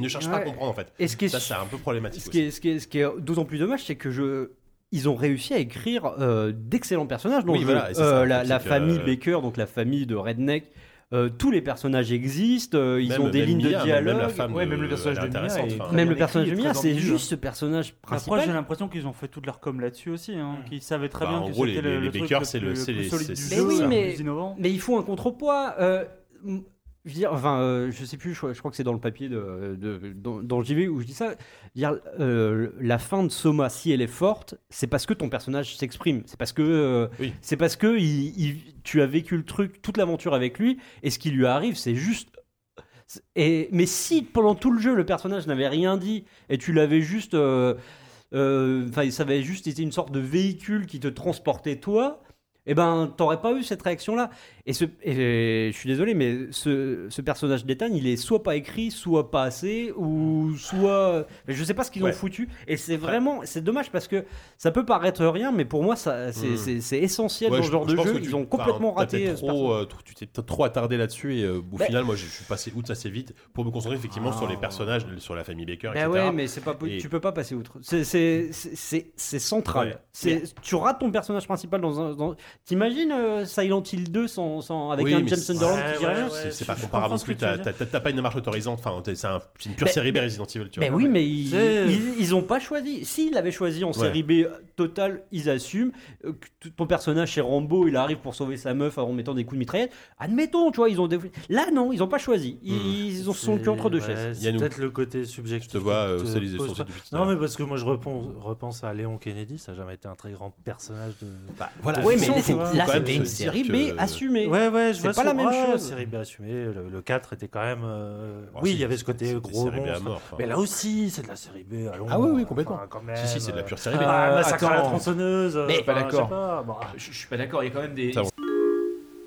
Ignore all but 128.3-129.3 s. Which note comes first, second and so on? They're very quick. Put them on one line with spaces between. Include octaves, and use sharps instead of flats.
D4 F4 G#4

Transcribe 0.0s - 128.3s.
et ne cherche pas à comprendre en fait. Et ce qui est, Ça c'est un peu problématique. ce qui est, ce qui est, ce qui est d'autant plus dommage, c'est que je ils ont réussi à écrire euh, d'excellents personnages. Oui, voilà, Euh, ça, la, famille Baker, donc la famille de Redneck. Euh, tous les personnages existent, euh, ils Même- ont des même lignes Mia, de même dialogue. la femme Ouais, de- même le personnage de Mia intéressante, est- enfin. Même le personnage de Mia, c'est juste ce personnage Après, j'ai principal. l'impression qu'ils ont fait toute leur com là-dessus aussi, hein, qu'ils savaient très Bah, bien en que gros, c'était les- le, les le truc le plus, le- c'est plus les- solide c'est- du jeu, Mais oui, le mais- plus innovant. Mais il faut un contrepoids. Euh, je veux dire, enfin, euh, je sais plus, je, crois- je crois que c'est dans le papier de, de, dans, dans le JV où je dis ça. Dire, euh, la fin de Soma, si elle est forte, c'est parce que ton personnage s'exprime. C'est parce que, euh, Oui. c'est parce que il, il- tu as vécu le truc, toute l'aventure avec lui, et ce qui lui arrive, c'est juste. Et, mais si pendant tout le jeu le personnage n'avait rien dit et tu l'avais juste, enfin, ça avait juste été une sorte de véhicule qui te transportait toi, eh ben, t'aurais pas eu cette réaction-là. Et, ce, et je suis désolé, mais ce, ce personnage d'Ethan, il est soit pas écrit, soit pas assez, ou soit, je sais pas ce qu'ils Ouais. ont foutu. Et c'est vraiment, c'est dommage parce que ça peut paraître rien, mais pour moi, ça, c'est, essentiel Ouais, dans ce genre je de jeu. tu- Ils ont complètement raté. ce trop, euh, tu t'es peut-être trop attardé là-dessus et euh, au Bah- final, moi, je suis passé outre assez vite pour me concentrer effectivement sur les personnages, sur la famille Baker, Ben etc. ouais, mais c'est pas, Et- tu peux pas passer outre. C'est, c'est, central. Ouais. Tu rates ton personnage principal dans un, dans- t'imagines euh, Silent Hill 2 sans, sans, avec Oui, un mais James c'est- Sunderland Ouais, qui dit ouais, rien. C'est c'est pas comparable non plus. que T'as t'as- t'as pas une démarche autorisante. Enfin, t'es- c'est un- c'est une pure série B Resident Evil. Tu vois. Ben oui, mais ils, C'est- ils, ils ont pas choisi. S'ils l'avaient choisi en série B total, ils assument. Euh, que ton personnage chez Rambo, il arrive pour sauver sa meuf en mettant des coups de mitraillette. Admettons, tu vois, ils ont des... Là, non, ils ont pas choisi. Ils, ils ont sont cul entre deux Ouais, chaises. C'est peut-être le côté subjectif. Je te vois, euh, c'est Non, mais parce que moi je repense, repense à Léon Kennedy, ça n'a jamais été un très grand personnage de. voilà. Mais Attention, c'est- là, Quand même c'était une série B que- assumée. Ouais, ouais, je C'est vois pas la même chose. Série B assumée. Le, le 4 était quand même. euh, oui, il y avait ce c'est- côté gros. Mais là aussi, c'est de la série B. Ah oui, oui, complètement. enfin, quand même, Si, si, c'est de la euh, pure série B. Ah, Euh, massacre à la tronçonneuse. Mais enfin, pas je sais d'accord. pas, bon. Je, suis pas d'accord, il y a quand même des, Ça une va.